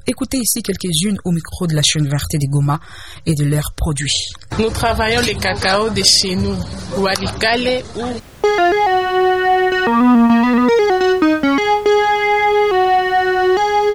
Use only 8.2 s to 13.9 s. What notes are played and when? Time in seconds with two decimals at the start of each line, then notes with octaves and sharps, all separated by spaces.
8.44 G#4
8.58 F4
8.72 G#4
8.86 F#4
9.72 F#4
9.87 A#3
10.00 B3
10.15 A#3
10.30 A#3
10.43 B3
10.53 A#3
10.58 B3
10.68 A#4
10.79 G#4
10.90 F#4
11.01 F#4
11.22 D#4
11.43 C#4
11.58 G#4
11.86 G#4
12.71 F#4
13.57 G#4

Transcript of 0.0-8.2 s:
Écoutez ici quelques-unes au micro de la chaîne verte des Goma et de leurs produits. Nous travaillons le cacao de chez nous, Walikale ou